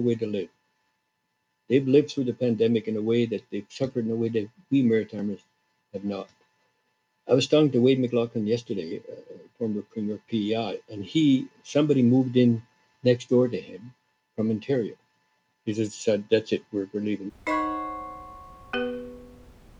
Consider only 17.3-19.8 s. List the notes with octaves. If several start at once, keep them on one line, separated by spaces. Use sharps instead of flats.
D#4 C5 C#5 D#5 F#5
B3 G4 B4